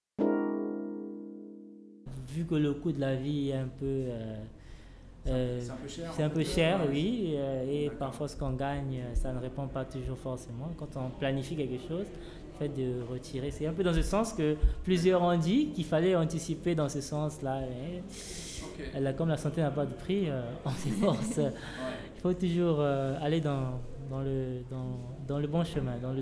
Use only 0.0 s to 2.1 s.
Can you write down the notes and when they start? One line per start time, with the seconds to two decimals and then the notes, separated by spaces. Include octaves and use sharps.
0.19 G#3 C4 D4 E4 F#4 A#4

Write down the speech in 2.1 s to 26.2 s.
vu que le coût de la vie est un peu... c'est un peu cher. C'est un peu cher, oui. et parfois, ce qu'on gagne, ça ne répond pas toujours forcément. Quand on planifie quelque chose, le fait de retirer, c'est un peu dans ce sens que plusieurs ont dit qu'il fallait anticiper dans ce sens-là. Elle comme la santé n'a pas de prix, euh, on s'efforce. Il faut toujours euh, aller dans, dans, le, dans, dans, le bon chemin, dans le